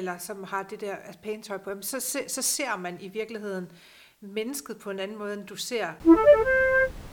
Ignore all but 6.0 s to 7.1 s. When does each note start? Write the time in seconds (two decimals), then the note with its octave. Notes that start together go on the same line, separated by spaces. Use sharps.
6.05 E4
6.15 A4
6.24 D5
6.33 A4
6.43 C5